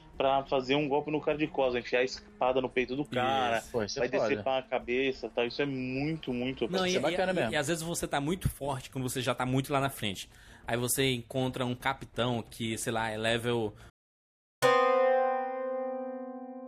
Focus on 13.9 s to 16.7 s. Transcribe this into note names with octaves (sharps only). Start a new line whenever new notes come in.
B3 C4 C5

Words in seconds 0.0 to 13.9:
pra fazer um golpe no cara de costas, enfiar a espada no peito do cara, isso vai é foda. decepar a cabeça, tá? Isso é muito, muito Não, isso e, é bacana e- mesmo. e às vezes você tá muito forte quando você já tá muito lá na frente. Aí você encontra um capitão que, sei lá, é level